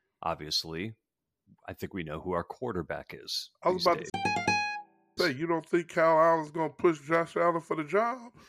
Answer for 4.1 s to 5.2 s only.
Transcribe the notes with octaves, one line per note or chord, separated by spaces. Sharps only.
G5
G#5
F5
G#5